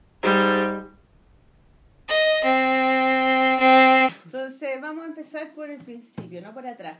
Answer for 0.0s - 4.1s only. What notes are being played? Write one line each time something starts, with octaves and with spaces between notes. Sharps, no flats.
G#2 G3
D#5
C4
C4